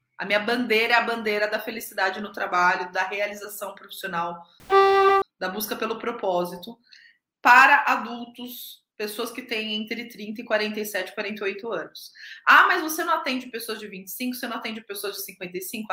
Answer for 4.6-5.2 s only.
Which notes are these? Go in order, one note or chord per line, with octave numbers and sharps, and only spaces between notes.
G4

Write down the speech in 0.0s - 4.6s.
A minha bandeira é a bandeira da felicidade no trabalho, da realização profissional,